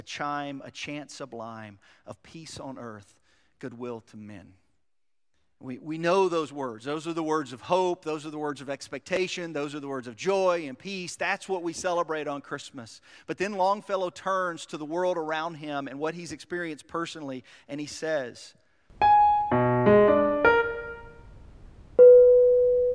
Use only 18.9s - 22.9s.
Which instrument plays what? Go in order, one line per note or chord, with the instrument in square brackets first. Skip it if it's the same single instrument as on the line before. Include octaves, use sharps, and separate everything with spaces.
[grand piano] G#5
B2
G#3
D4
A#4
[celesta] B4